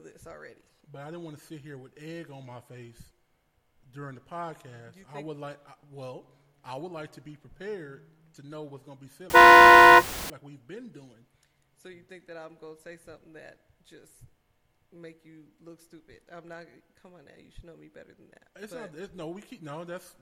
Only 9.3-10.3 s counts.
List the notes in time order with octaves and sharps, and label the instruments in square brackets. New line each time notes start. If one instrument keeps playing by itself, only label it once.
[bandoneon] F4 B4 A#5